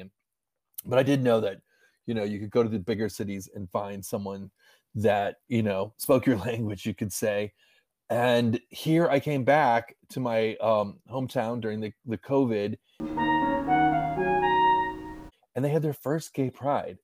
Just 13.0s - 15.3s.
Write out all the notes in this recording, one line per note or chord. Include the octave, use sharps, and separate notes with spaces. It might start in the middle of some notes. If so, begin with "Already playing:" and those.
Already playing: D#2
D#2 A#5
C#4
D#3 F#5
D#3 F5
F#3 G#5
A#5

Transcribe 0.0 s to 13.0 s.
And but I did know that you know you could go to the bigger cities and find someone that you know spoke your language you could say. And here i came back to my um, hometown during the, the covid